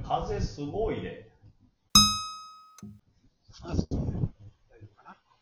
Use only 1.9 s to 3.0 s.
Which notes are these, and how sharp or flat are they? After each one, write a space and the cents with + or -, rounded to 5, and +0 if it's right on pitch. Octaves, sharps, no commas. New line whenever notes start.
D#6 +35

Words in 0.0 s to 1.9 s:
風すごいね。